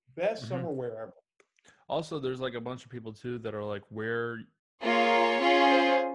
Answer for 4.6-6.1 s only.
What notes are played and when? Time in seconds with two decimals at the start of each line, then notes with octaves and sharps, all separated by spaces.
4.83 A#3 F4 G#4 C#5
5.40 C#4 F4 G#4
5.67 C5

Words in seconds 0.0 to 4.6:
Best Mhm. summer wear ever. Also, there's like a bunch of people too that are like, wear